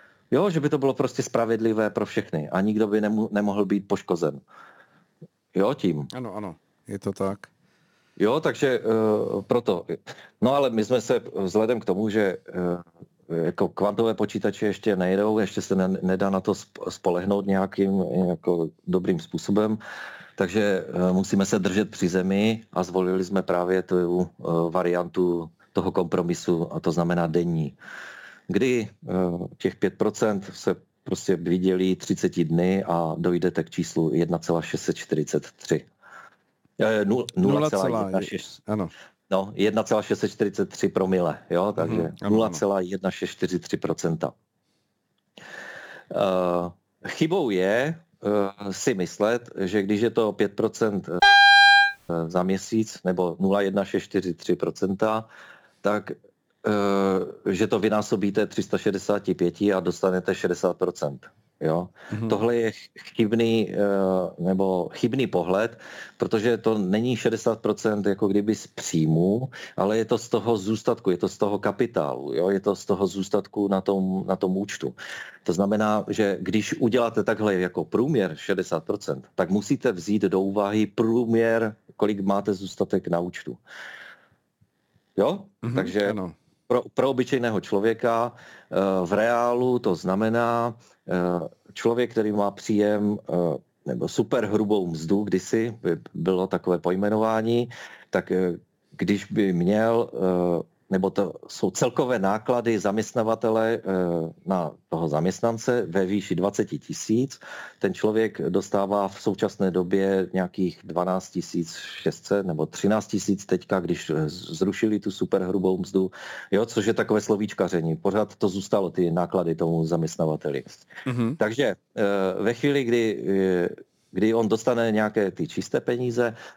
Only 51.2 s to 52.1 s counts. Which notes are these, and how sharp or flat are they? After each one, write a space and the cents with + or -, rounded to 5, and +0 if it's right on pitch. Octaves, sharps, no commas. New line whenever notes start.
G5 +40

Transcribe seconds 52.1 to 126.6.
za měsíc nebo 0,1643%, tak Eh, že to vynásobíte 365 a dostanete 60%. Jo? Mm-hmm. Tohle je chybný, eh, nebo chybný pohled, protože to není 60% jako kdyby z příjmu, ale je to z toho zůstatku, je to z toho kapitálu, jo? je to z toho zůstatku na tom, na tom účtu. To znamená, že když uděláte takhle jako průměr 60%, tak musíte vzít do úvahy průměr, kolik máte zůstatek na účtu. Jo? Mm-hmm, Takže ano pro, pro obyčejného člověka eh, v reálu to znamená eh, člověk, který má příjem eh, nebo super hrubou mzdu, kdysi by bylo takové pojmenování, tak když by měl nebo to jsou celkové náklady zaměstnavatele eh, na toho zaměstnance ve výši 20 tisíc. Ten člověk dostává v současné době nějakých 12 600 nebo 13 tisíc teďka, když zrušili tu superhrubou mzdu, jo, což je takové slovíčkaření. Pořád to zůstalo, ty náklady tomu zaměstnavateli. Mm-hmm. Takže eh, ve chvíli, kdy, eh, kdy on dostane nějaké ty čisté peníze,